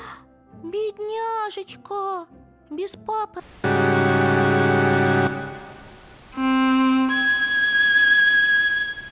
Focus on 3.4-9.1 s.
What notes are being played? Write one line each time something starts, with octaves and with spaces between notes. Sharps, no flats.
G#2 C#3 G3 F#4
C4
G#6